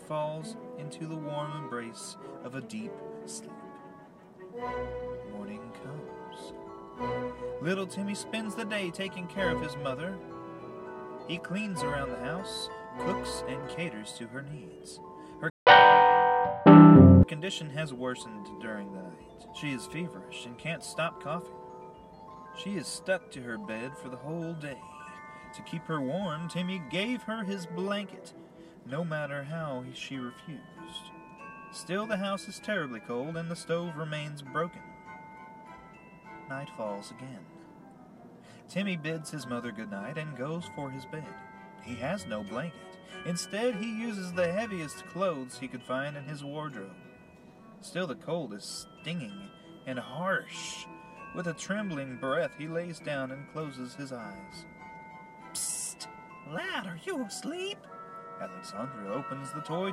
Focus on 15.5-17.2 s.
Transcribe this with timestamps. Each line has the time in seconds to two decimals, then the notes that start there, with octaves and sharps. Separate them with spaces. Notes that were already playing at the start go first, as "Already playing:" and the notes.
15.67 B4 D5 F#5 G5 A#5 G6
16.66 E3 G3 D4 E6
16.95 F#2 C3